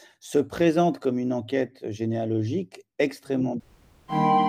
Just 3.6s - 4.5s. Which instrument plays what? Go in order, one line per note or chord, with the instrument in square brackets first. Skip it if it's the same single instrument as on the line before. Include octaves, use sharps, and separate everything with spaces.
[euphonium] D#3 [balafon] G3 A#3 D4 [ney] G5 [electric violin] B5 C6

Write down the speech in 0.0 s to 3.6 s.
se présente comme une enquête généalogique extrêmement mmh